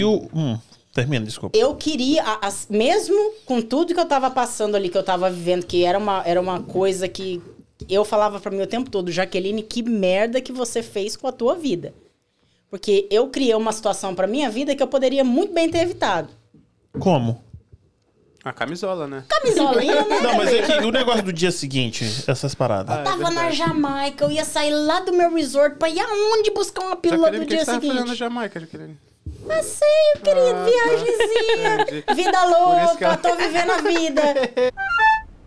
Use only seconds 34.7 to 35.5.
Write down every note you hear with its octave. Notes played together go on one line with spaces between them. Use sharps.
G5
F6
A5